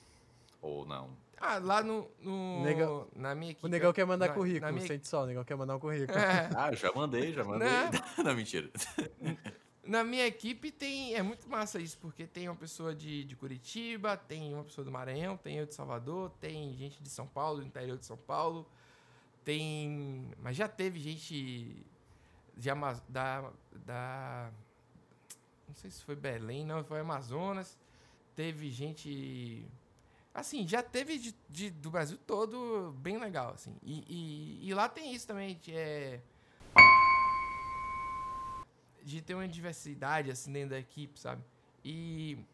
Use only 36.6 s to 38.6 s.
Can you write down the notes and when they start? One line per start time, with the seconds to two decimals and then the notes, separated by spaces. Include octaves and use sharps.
36.76 C6 C#7